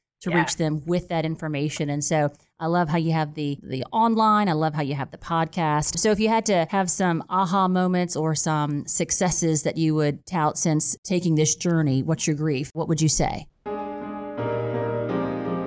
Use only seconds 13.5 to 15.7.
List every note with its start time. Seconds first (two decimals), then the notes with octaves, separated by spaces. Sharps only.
13.66 G#3 D4 G#4
14.01 G#3 D4 G#4
14.37 A#2 G3 A#3 D#4 A#4
14.73 A#2 G3 A#3 D#4 A#4
15.09 F3 G#3 C4 D#4 G4
15.45 F3 G#3 C4 D#4 G4